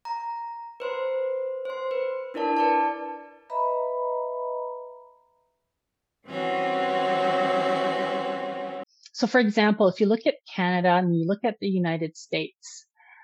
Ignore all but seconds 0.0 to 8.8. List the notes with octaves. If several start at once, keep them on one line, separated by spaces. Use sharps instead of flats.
A#5
B4 C5 C6
C5 C6
B4
D4 E4 A#4 D5 A5
B4 D5 A5
B4 D#5 E5 A#5 B5
E3 G3 C4 C#4 F#4